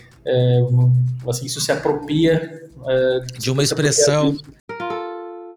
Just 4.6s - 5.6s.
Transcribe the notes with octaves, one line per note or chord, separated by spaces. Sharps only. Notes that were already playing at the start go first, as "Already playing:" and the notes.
A#4
F4
A4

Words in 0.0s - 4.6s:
é, assim, isso se apropria é, de uma expressão.